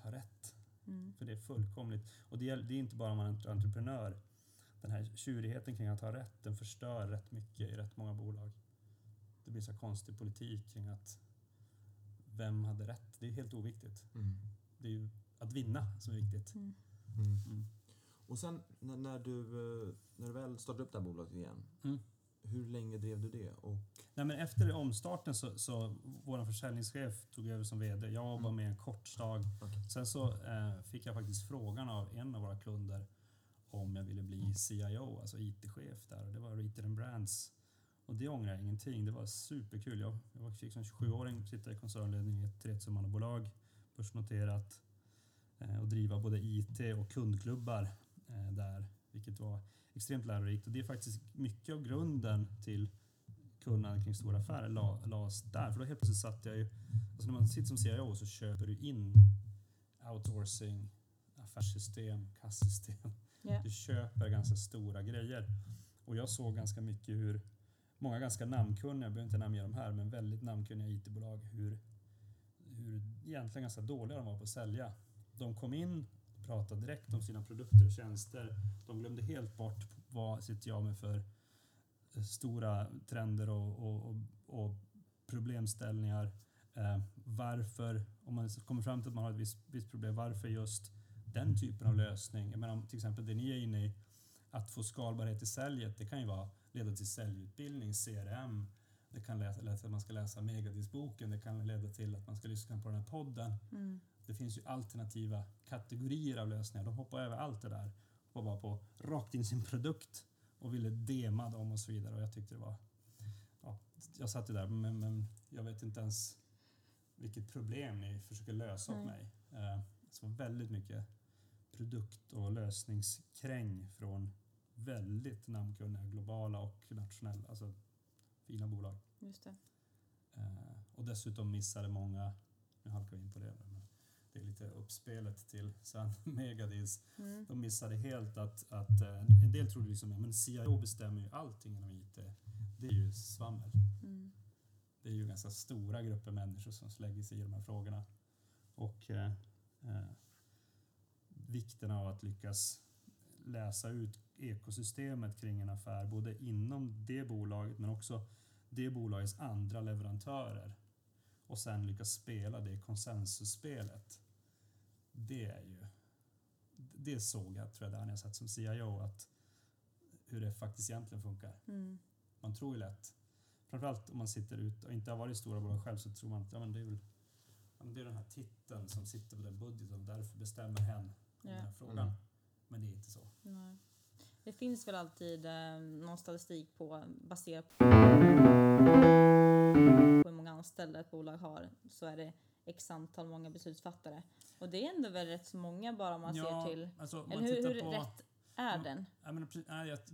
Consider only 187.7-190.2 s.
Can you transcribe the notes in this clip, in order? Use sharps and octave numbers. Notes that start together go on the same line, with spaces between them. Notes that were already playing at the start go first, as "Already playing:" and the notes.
B2
A2
B2
D3
F3
D3
C3
B2
C3
E3
C4
E3
D3
C3
D3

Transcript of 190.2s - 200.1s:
på hur många anställda ett bolag har, så är det x antal många beslutsfattare. Och det är ändå väl rätt så många bara om man ser till... alltså, om Eller hur, hur på, rätt är Mm. den? Ja, men, nej, jag-